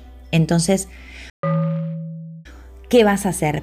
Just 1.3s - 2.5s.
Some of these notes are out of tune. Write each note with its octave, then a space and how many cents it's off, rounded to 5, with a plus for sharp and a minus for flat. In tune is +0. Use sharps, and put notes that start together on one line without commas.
E3 -20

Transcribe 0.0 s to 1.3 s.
Entonces,